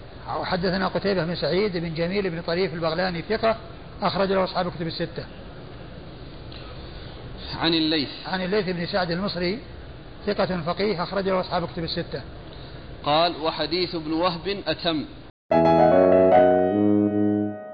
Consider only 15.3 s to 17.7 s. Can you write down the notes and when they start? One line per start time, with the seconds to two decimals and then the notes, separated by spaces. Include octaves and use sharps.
15.51 E2 E5 G#5
15.65 E5 G#5
15.78 D#5 F#5
15.91 F#2 C#5 E5
16.11 C#5 E5
16.32 F#2 D#5 F#5
16.71 G#2
17.10 G#2